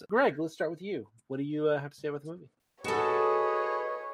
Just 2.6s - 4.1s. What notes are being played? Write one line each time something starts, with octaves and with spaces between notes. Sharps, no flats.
F#4 G#4 A4 B4 C#5 D#5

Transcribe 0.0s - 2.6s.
Greg, let's start with you. What do you uh, have to say about the movie?